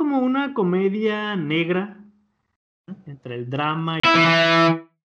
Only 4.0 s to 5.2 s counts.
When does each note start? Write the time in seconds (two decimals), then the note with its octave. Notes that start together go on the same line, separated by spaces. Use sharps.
4.05 E4
4.15 E3
4.25 E3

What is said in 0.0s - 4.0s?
como una comedia negra entre el drama